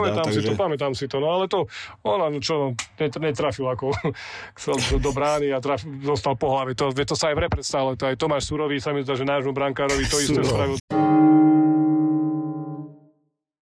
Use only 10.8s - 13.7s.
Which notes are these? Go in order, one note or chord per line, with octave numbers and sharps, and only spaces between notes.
D3 D#3 G#3 C#4 D#4